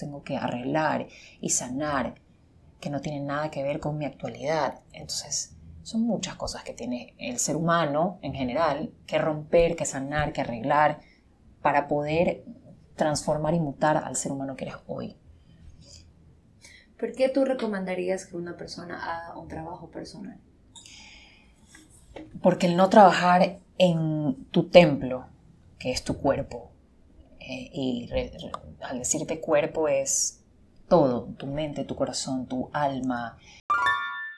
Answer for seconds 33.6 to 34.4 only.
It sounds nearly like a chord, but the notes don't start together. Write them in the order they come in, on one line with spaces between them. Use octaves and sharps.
D6 F6 B5 C#6 A6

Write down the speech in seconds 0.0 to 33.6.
tengo que arreglar y sanar que no tienen nada que ver con mi actualidad. Entonces, son muchas cosas que tiene el ser humano en general que romper, que sanar, que arreglar para poder transformar y mutar al ser humano que eres hoy. ¿Por qué tú recomendarías que una persona haga un trabajo personal? Porque el no trabajar en tu templo, que es tu cuerpo, eh, y al decirte cuerpo es todo, tu mente, tu corazón, tu alma,